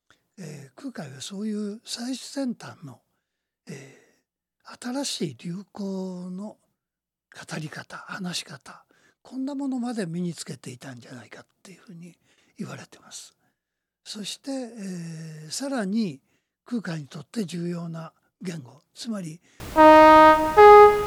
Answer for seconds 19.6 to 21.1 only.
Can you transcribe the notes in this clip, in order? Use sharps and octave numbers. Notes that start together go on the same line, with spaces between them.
D#4
G#4